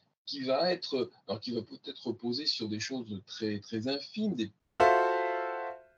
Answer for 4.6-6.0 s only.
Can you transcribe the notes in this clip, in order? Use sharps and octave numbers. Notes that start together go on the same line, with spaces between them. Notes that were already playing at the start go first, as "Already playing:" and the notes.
F4 F#4 A4 C5 E5 F5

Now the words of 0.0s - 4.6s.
qui va être, alors qui va peut-être reposer sur des choses très très infimes, des